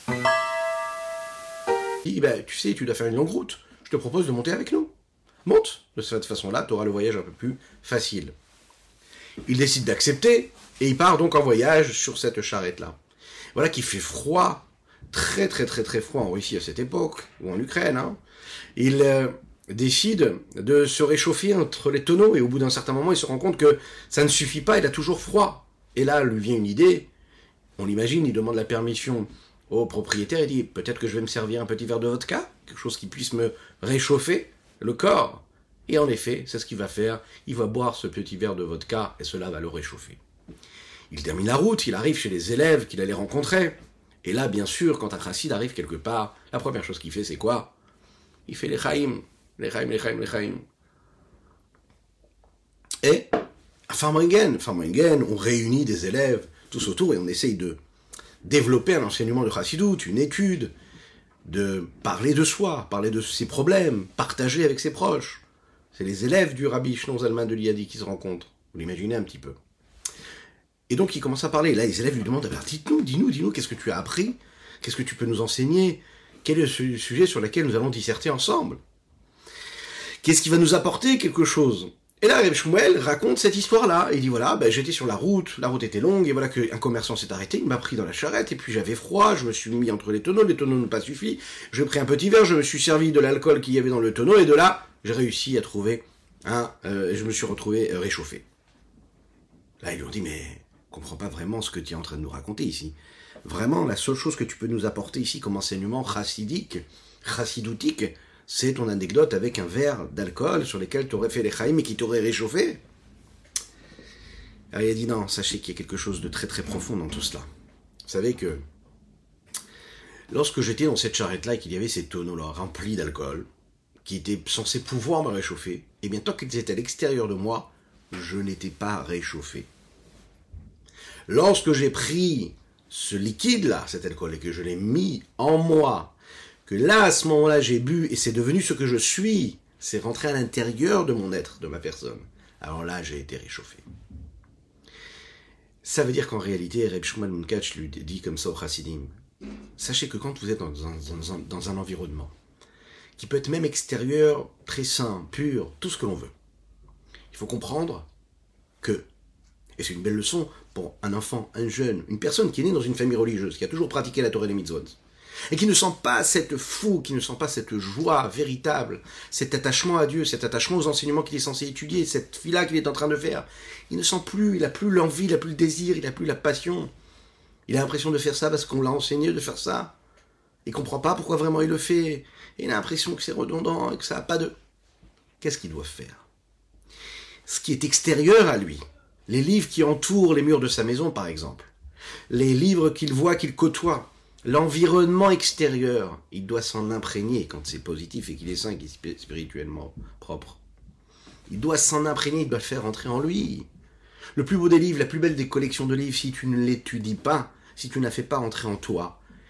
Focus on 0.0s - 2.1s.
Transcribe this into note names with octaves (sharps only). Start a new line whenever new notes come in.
B2 B6
E5 A#5 C6 D6 G#6
G4 A#4 A#5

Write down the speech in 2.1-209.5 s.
dit, bah, tu sais, tu dois faire une longue route. Je te propose de monter avec nous. Monte. De cette façon-là, tu auras le voyage un peu plus facile. Il décide d'accepter, et il part donc en voyage sur cette charrette-là. Voilà qui fait froid, très très très très froid en Russie à cette époque, ou en Ukraine. Hein. Il, euh, décide de se réchauffer entre les tonneaux et au bout d'un certain moment il se rend compte que ça ne suffit pas, il a toujours froid. Et là lui vient une idée, on l'imagine, il demande la permission au propriétaire et dit peut-être que je vais me servir un petit verre de vodka, quelque chose qui puisse me réchauffer le corps. Et en effet, c'est ce qu'il va faire, il va boire ce petit verre de vodka et cela va le réchauffer. Il termine la route, il arrive chez les élèves qu'il allait rencontrer. Et là, bien sûr, quand un arrive quelque part, la première chose qu'il fait, c'est quoi? Il fait les chaïm, L'Echaim, l'Echaim, l'Echaim. Farmringen, Farmringen, on réunit des élèves tous autour et on essaye de développer un enseignement de Chassidut, une étude, de parler de soi, parler de ses problèmes, partager avec ses proches. C'est les élèves du rabbi Shnon Zalman de Liadi qui se rencontrent. Vous l'imaginez un petit peu. Et donc il commence à parler. Là, les élèves lui demandent, alors dites-nous, dis-nous, dis-nous, qu'est-ce que tu as appris? Qu'est-ce que tu peux nous enseigner? Quel est le sujet sur lequel nous allons disserter ensemble? Qu'est-ce qui va nous apporter quelque chose? Et là, Reb Shmuel raconte cette histoire-là. Il dit voilà, ben, j'étais sur la route, la route était longue, et voilà qu'un commerçant s'est arrêté, il m'a pris dans la charrette, et puis j'avais froid, je me suis mis entre les tonneaux, les tonneaux n'ont pas suffi, j'ai pris un petit verre, je me suis servi de l'alcool qu'il y avait dans le tonneau, et de là, j'ai réussi à trouver un, euh, je me suis retrouvé euh, réchauffé. Là, ils lui ont dit mais comprends pas vraiment ce que tu es en train de nous raconter ici. Vraiment, la seule chose que tu peux nous apporter ici comme enseignement chassidique, chassidoutique, c'est ton anecdote avec un verre d'alcool sur lequel tu aurais fait les chaïm et qui t'aurait réchauffé. Alors il a dit non, sachez qu'il y a quelque chose de très très profond dans tout cela. Vous savez que lorsque j'étais dans cette charrette-là et qu'il y avait ces tonneaux-là remplis d'alcool, qui étaient censés pouvoir me réchauffer, et eh bien tant qu'ils étaient à l'extérieur de moi, je n'étais pas réchauffé. Lorsque j'ai pris ce liquide-là, cet alcool, et que je l'ai mis en moi, que là, à ce moment-là, j'ai bu et c'est devenu ce que je suis. C'est rentré à l'intérieur de mon être, de ma personne. Alors là, j'ai été réchauffé. Ça veut dire qu'en réalité, Reb Shmuel Munkach lui dit comme ça au Chassidim. Sachez que quand vous êtes dans un, environnement, qui peut être même extérieur, très sain, pur, tout ce que l'on veut, il faut comprendre que, et c'est une belle leçon pour un enfant, un jeune, une personne qui est née dans une famille religieuse, qui a toujours pratiqué la Torah des mitzvot, et qui ne sent pas cette fou, qui ne sent pas cette joie véritable, cet attachement à Dieu, cet attachement aux enseignements qu'il est censé étudier, cette vie-là qu'il est en train de faire, il ne sent plus, il a plus l'envie, il a plus le désir, il a plus la passion. Il a l'impression de faire ça parce qu'on l'a enseigné de faire ça. Il comprend pas pourquoi vraiment il le fait. Il a l'impression que c'est redondant et que ça n'a pas de... Qu'est-ce qu'il doit faire? Ce qui est extérieur à lui, les livres qui entourent les murs de sa maison par exemple, les livres qu'il voit, qu'il côtoie, L'environnement extérieur, il doit s'en imprégner quand c'est positif et qu'il est sain qu'il est spirituellement propre. Il doit s'en imprégner, il doit le faire entrer en lui. Le plus beau des livres, la plus belle des collections de livres, si tu ne l'étudies pas, si tu ne la fais pas entrer en toi,